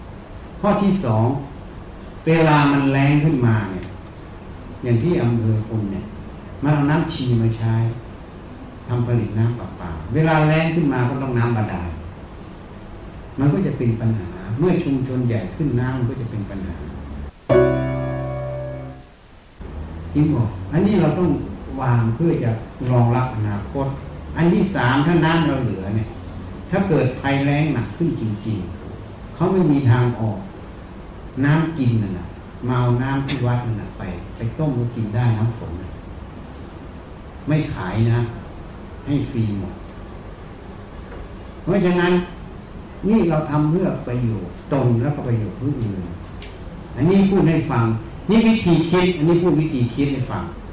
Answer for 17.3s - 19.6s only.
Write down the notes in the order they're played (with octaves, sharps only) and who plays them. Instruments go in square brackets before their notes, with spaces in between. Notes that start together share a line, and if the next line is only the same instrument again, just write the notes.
[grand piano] C2 C#5 D5 [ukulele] E4 F#4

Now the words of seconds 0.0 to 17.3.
ข้อที่สองเวลามันแรงขึ้นมาเนี่ยอย่างที่อำเภอคุณเนี่ยมันเอาน้ำชีมาใช้ทำผลิตน้ำประปา เวลาแรงขึ้นมาก็ต้องน้ำบาดาลมันก็จะเป็นปัญหาเมื่อชุมชนใหญ่ขึ้นน้ำมันก็จะเป็นปัญหา